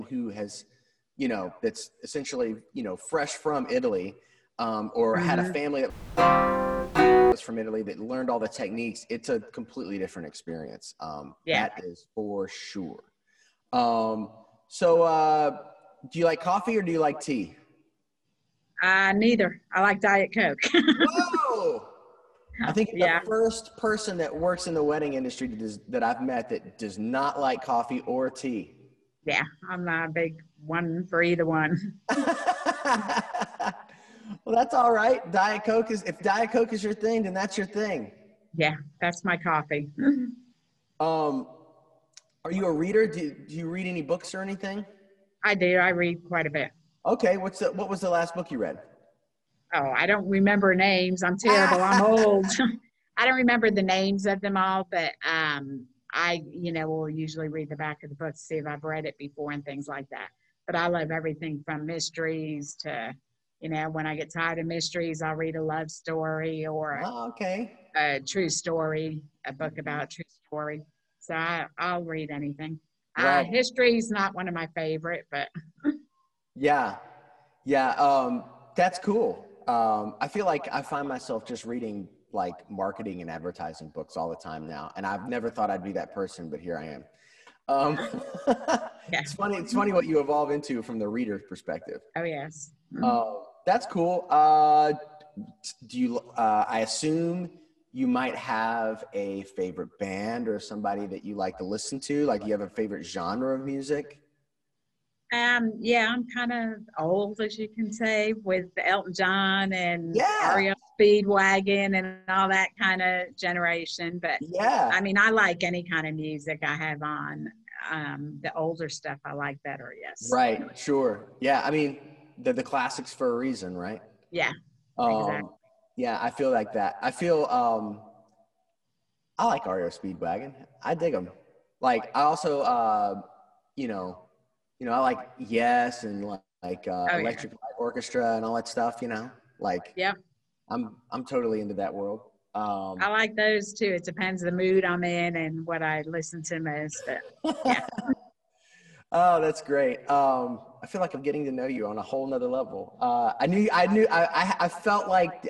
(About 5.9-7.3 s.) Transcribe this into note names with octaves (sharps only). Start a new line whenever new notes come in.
D#3 G3 C4 F4
F#3 B3 D#4 F#4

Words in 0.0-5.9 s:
who has, you know, that's essentially you know fresh from Italy, um, or had a Mhm. family that